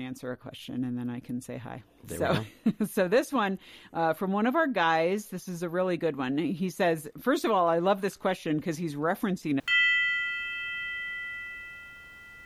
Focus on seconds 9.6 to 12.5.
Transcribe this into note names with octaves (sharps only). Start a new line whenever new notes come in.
F6 B6 E7 G7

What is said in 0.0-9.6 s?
answer a question and then I can say hi. There so, so this one uh, from one of our guys, this is a really good one. He says, first of all, I love this question because he's referencing